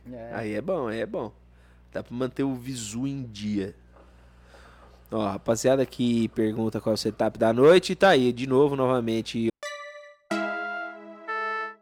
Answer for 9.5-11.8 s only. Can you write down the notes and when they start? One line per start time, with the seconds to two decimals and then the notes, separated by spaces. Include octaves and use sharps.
9.63 D5 B6
10.31 G#3 E4 E5 F5
11.28 A4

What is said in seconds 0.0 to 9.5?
É. Aí é bom, aí é bom. Dá pra manter o visu em dia. Ó, rapaziada que pergunta qual é o setup da noite, tá aí de novo, novamente,